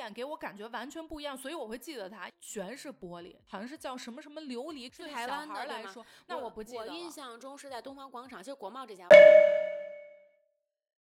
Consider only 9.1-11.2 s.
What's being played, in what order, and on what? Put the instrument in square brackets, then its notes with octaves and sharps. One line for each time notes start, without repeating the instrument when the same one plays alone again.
[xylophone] D5 D#5 C#7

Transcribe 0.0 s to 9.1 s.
给我感觉完全不一样，所以我会记得它全是玻璃，好像是叫什么什么琉璃。对台湾的来说，那我不记得。我印象中是在东方广场，其实国贸这家。